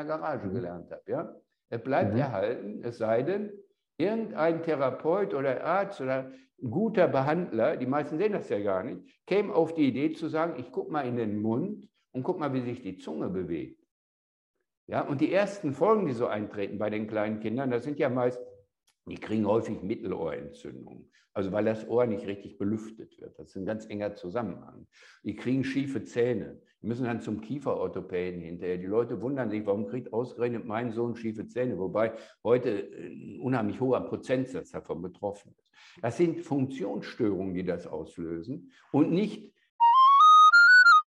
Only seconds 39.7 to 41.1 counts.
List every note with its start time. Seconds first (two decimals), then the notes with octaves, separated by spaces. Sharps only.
39.80 A#5
39.94 C6
40.07 C#6
40.20 D#6
40.52 F6
40.68 F#6
40.84 F6
40.92 D#6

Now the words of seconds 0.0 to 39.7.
Garage mhm. gelernt habe. Ja? Er bleibt mhm. erhalten, es sei denn, irgendein Therapeut oder Arzt oder ein guter Behandler, die meisten sehen das ja gar nicht, käme auf die Idee zu sagen, ich gucke mal in den Mund und guck mal, wie sich die Zunge bewegt. Ja, und die ersten Folgen, die so eintreten bei den kleinen Kindern, das sind ja meist, die kriegen häufig Mittelohrentzündungen. Also weil das Ohr nicht richtig belüftet wird. Das ist ein ganz enger Zusammenhang. Die kriegen schiefe Zähne. Die müssen dann zum Kieferorthopäden hinterher. Die Leute wundern sich, warum kriegt ausgerechnet mein Sohn schiefe Zähne? Wobei heute ein unheimlich hoher Prozentsatz davon betroffen ist. Das sind Funktionsstörungen, die das auslösen und nicht,